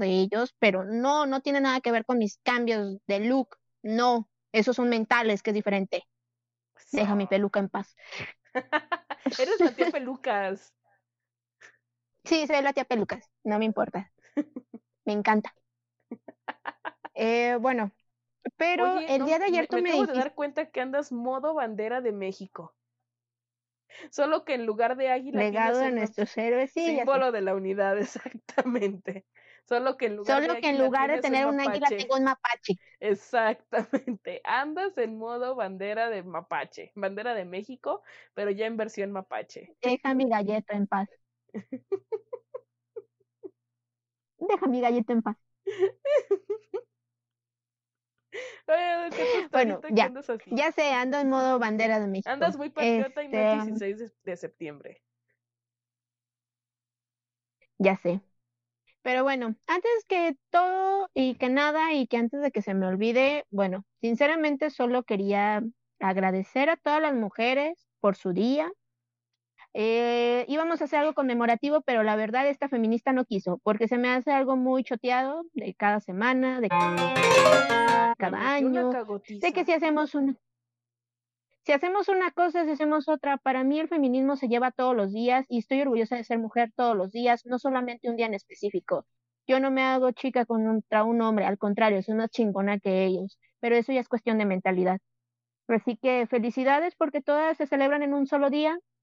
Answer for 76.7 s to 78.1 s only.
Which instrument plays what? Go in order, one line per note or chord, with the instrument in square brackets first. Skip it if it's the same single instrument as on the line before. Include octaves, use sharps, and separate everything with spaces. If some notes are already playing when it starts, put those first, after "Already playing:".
Already playing: [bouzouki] F3 C#5
D#4
C4
F3
A#4
C5
F3 C#5
D#5
C#4 F5
A#3
F3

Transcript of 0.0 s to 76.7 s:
de ellos, pero no, no tiene nada que ver con mis cambios de look. No, esos son mentales, que es diferente. Deja mi peluca en paz. Eres la tía Pelucas. Sí, soy la tía Pelucas, no me importa. Me encanta. Eh, bueno, pero el día de ayer tú me, me de dar cuenta que andas modo bandera de México. Solo que en lugar de águila. Legado de nuestros héroes, sí. Símbolo de la unidad, exactamente. Solo que en lugar, Solo de, que en lugar de tener un, águila tengo un mapache. Exactamente. Andas en modo bandera de mapache. Bandera de México, pero ya en versión mapache. Deja mi galleta en paz. Deja mi galleta en paz. bueno, ya, ya sé, ando en modo bandera de México. Andas muy patriota y no 16 de, de septiembre. Ya sé. Pero bueno, antes que todo y que nada y que antes de que se me olvide, bueno, sinceramente solo quería agradecer a todas las mujeres por su día, eh, íbamos a hacer algo conmemorativo, pero la verdad esta feminista no quiso, porque se me hace algo muy choteado de cada semana, de